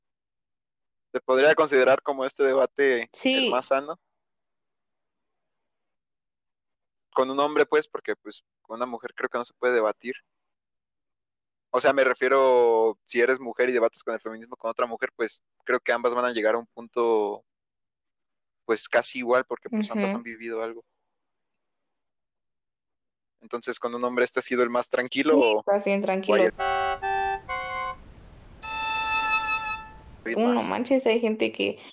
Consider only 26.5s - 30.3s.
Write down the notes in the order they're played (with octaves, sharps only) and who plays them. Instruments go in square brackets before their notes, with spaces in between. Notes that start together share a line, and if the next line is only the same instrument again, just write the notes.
[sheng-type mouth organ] G4 C#5 E5 F#5
G4 A5
C5 F#5 C6 C#6
[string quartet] A5 E6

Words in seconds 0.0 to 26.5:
Se podría considerar como este debate el más sano con un hombre, pues, porque pues con una mujer creo que no se puede debatir. O sea, me refiero, si eres mujer y debates con el feminismo con otra mujer, pues creo que ambas van a llegar a un punto, pues casi igual, porque pues ambas han vivido algo. Entonces, con un hombre, ¿este ha sido el más tranquilo Sí, o, estás bien tranquilo